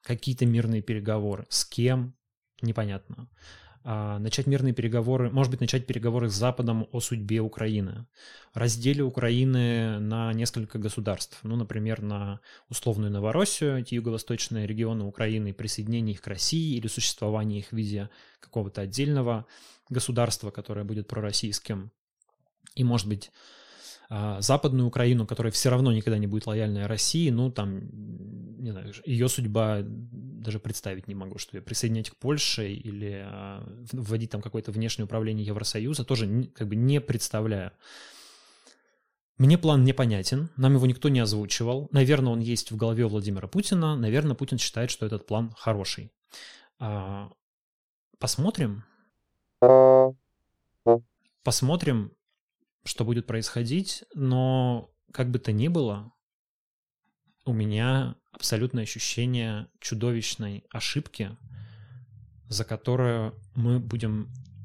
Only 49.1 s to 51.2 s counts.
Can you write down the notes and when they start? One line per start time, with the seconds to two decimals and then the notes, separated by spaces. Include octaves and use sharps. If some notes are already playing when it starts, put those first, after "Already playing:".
49.62 B2
49.69 C3
50.87 A#2